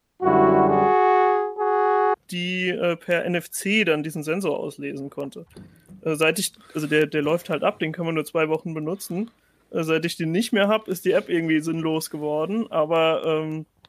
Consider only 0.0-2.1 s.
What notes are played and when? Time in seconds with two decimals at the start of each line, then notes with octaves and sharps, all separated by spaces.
0.22 F#2 D3 G3 E4 F#4
0.68 F#4 G#4
1.59 F#4 G#4